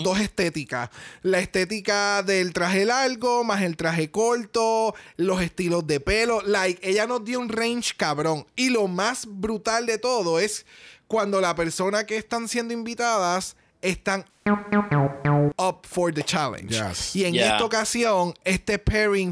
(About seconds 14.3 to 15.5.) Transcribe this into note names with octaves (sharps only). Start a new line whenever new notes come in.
G#3
G#3
D3
C#3
D3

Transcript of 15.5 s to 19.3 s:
up for the challenge. Yes. Y en Yeah. esta ocasión, este pairing